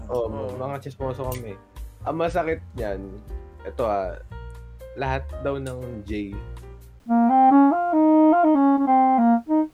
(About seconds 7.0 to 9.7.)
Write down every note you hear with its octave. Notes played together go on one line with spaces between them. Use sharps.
A#3
C4
C#4
F4
D#4
F4
D#4
C#4
C#4
C4
A#3
D#4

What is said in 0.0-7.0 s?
Oo, Oo. mga chismoso kami. Ang masakit niyan, ito ah, lahat daw ng J,